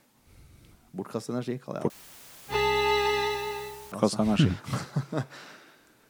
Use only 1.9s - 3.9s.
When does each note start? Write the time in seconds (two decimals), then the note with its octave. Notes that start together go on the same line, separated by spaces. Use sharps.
2.50 C2 G#4 A5 B6